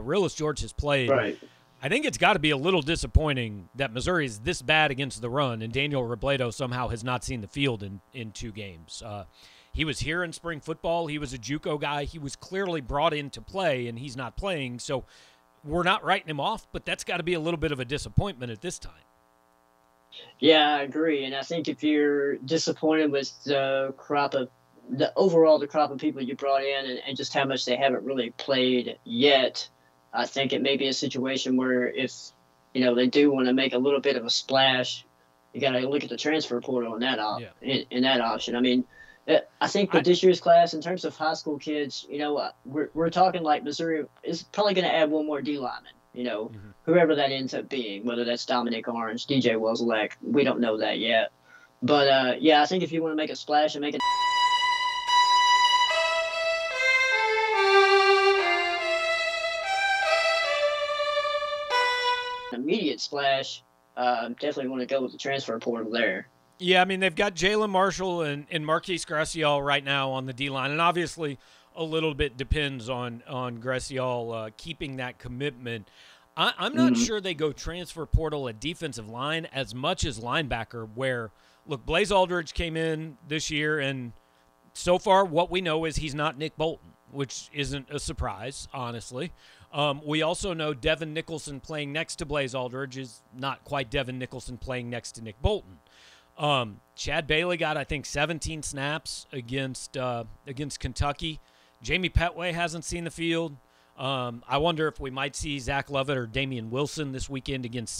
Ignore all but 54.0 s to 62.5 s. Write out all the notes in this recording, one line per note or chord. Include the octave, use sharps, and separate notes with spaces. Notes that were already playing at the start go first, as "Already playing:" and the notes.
Already playing: B5
B5
E5
E5
C5
A4
G4
F4
E5
G5
E5
D5
B4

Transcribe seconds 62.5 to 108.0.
immediate splash, uh, definitely want to go with the transfer portal there. Yeah, I mean they've got Jalen Marshall and, and Marquise Gracial right now on the D line, and obviously a little bit depends on on Gracial uh, keeping that commitment. I, am not mm-hmm. sure they go transfer portal at defensive line as much as linebacker. Where look, Blaze Alldredge came in this year, and so far what we know is he's not Nick Bolton, which isn't a surprise, honestly. Um, we also know Devin Nicholson playing next to Blaze Alldredge is not quite Devin Nicholson playing next to Nick Bolton. Um, Chad Bailey got I think 17 snaps against uh, against Kentucky. Jamie Petway hasn't seen the field. Um, I wonder if we might see Zach Lovett or Damian Wilson this weekend against